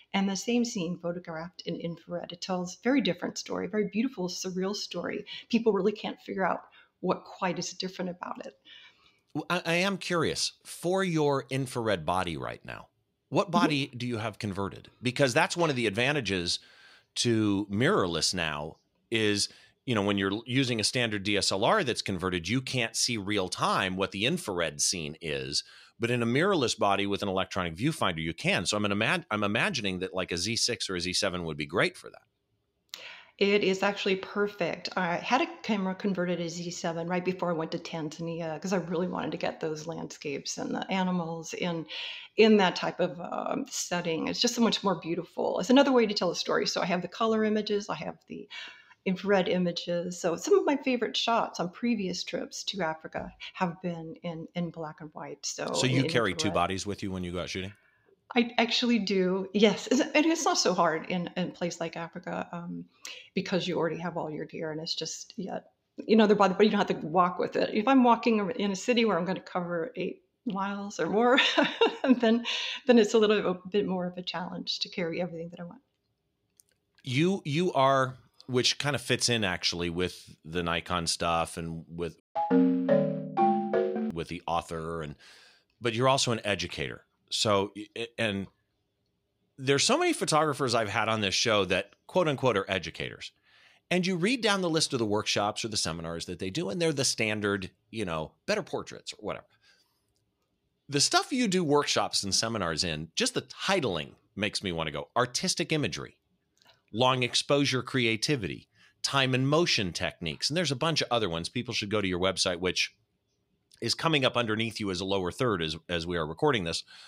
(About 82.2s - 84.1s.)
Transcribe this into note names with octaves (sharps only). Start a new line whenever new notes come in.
E5 G#5
F#3 C4 A#4
D#3 G3 A#3 A4 C#5 D5
G#3 A3 F4 G5
F#4 A#4 C5 E5
A3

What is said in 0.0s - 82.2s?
and the same scene photographed in infrared. It tells a very different story, very beautiful, surreal story. People really can't figure out what quite is different about it. I, I am curious for your infrared body right now. What body do you have converted? Because that's one of the advantages to mirrorless now is you know when you're using a standard DSLR that's converted you can't see real time what the infrared scene is but in a mirrorless body with an electronic viewfinder, you can. So I'm an imag- I'm imagining that like a Z6 or a Z7 would be great for that. It is actually perfect. I had a camera converted to Z7 right before I went to Tanzania because I really wanted to get those landscapes and the animals in in that type of um, setting. It's just so much more beautiful. It's another way to tell a story. So I have the color images, I have the infrared images. So some of my favorite shots on previous trips to Africa have been in, in black and white. So, so you carry two bodies with you when you go out shooting? I actually do. Yes, and it's not so hard in, in a place like Africa um, because you already have all your gear, and it's just yeah, you know, the body, but you don't have to walk with it. If I'm walking in a city where I'm going to cover eight miles or more, then then it's a little bit more of a challenge to carry everything that I want. You you are which kind of fits in actually with the Nikon stuff and with